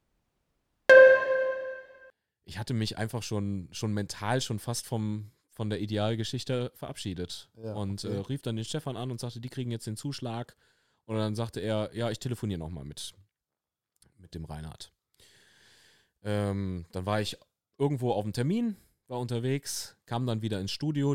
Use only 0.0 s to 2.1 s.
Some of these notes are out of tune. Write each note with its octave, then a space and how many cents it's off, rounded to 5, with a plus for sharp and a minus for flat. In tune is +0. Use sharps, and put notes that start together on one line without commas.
C5 +0